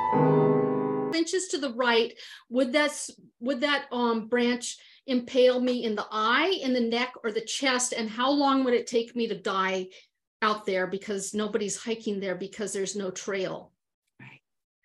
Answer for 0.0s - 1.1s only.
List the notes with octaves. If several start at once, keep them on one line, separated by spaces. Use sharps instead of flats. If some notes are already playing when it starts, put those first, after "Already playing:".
Already playing: A5 B5
C3 D#3 G#3 B3